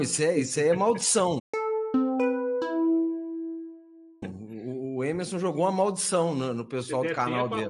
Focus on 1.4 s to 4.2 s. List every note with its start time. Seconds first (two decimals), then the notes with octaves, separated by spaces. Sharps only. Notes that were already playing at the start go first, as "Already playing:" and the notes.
1.54 A4
1.94 C4
2.20 B4
2.62 E4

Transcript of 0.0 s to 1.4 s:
Isso, é, isso aí é maldição.